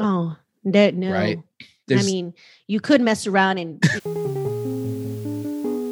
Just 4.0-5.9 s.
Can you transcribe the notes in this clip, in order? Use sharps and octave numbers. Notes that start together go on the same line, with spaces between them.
E3 G#4
G#4
C#3 G4
G4
A#2 G#4
C4
A2
A2
D4
D4
B3 G#4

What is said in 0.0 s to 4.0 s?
Oh, that, no. Right. There's, I mean, you could mess around and